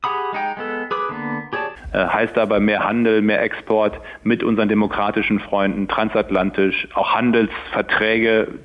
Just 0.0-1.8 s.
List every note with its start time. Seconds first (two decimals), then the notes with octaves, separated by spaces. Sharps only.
0.04 G4 G#4 F#5 B5 D#6
0.33 G#3 D#4 G5
0.57 G#3 B3 A4
0.91 G#4 B4 D6 D#6
1.09 D3 A#3 B3
1.53 G4 G#4 C#5 D5 A5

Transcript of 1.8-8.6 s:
Äh, heißt aber mehr Handel, mehr Export mit unseren demokratischen Freunden, transatlantisch, auch Handelsverträge